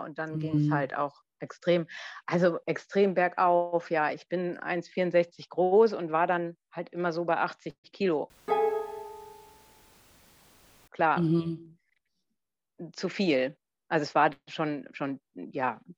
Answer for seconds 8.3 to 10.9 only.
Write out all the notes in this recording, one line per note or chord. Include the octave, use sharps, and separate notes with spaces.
G#4 A4 E5 G#5